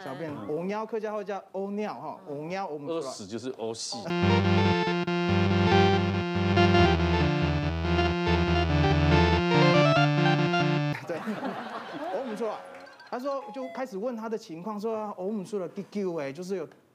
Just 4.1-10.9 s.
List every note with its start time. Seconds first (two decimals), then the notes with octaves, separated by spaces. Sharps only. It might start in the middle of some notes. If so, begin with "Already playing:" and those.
Already playing: F3
4.22 G2
4.30 A#4
4.44 F3
4.58 A4
4.65 F3
4.87 F3
5.07 F3
5.29 G2
5.50 F3
5.67 A4
5.71 G2 G4
5.93 F3
6.14 F3
6.35 G2
6.57 F3 F4
6.74 E2 F4
6.85 G4
6.99 F3
7.13 A4
7.20 D3
7.41 E2
7.62 E2
7.84 F3
7.98 F4
8.05 F3
8.26 E2 A4
8.47 E2
8.55 F4
8.69 D3
8.83 G4
8.90 E2
9.11 F3 A4
9.32 F3
9.51 D3 A#4
9.62 C5
9.74 D3 D5
9.85 E5
9.96 D3 F5
10.17 F3
10.25 G5
10.38 F3
10.53 F5
10.60 D3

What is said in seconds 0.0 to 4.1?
小便呕尿，客家话叫呕尿哈，呕尿呕不出来。屙屎就是呕屎。